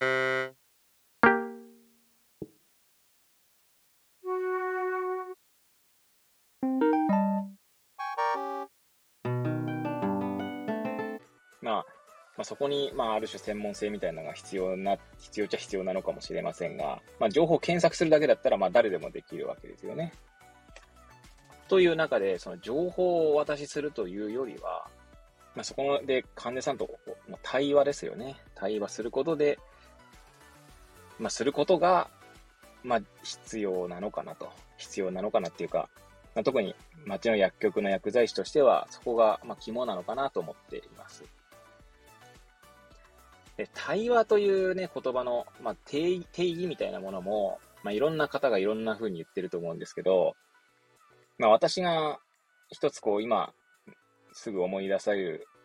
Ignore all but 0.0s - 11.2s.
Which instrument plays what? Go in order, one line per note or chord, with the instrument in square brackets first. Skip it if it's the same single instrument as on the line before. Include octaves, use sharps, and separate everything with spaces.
[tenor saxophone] C3
[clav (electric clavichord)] A#3 G4
[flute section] F#4
[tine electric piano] C4
[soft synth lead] D#4 [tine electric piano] A#4
[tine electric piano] G5
[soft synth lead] G3 [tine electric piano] D#5 A5
[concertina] G5 G#5 C#6
A#4 D5 G5 A#5 C#6
C#4 G4
[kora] B2
D#3
G5
D4
G2
B3
F#5
A3
C4
A4